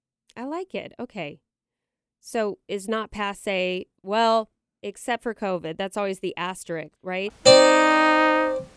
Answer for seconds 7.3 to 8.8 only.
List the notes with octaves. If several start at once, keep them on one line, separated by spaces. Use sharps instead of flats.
C4 D#4 D5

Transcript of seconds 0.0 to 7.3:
I like it. Okay. So is not passe, well, except for COVID. That's always the asterisk, right?